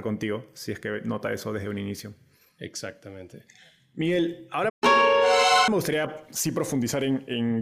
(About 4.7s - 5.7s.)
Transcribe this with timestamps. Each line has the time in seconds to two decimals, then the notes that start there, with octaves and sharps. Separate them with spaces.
4.83 A4 A#4 C#5
5.18 F#5 C6 E6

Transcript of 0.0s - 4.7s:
contigo si es que nota eso desde un inicio. Exactamente. Miguel, ahora